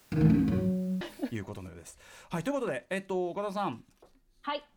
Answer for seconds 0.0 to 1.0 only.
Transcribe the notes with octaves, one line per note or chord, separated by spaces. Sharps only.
D#3
A3
C#4
A#3
F#3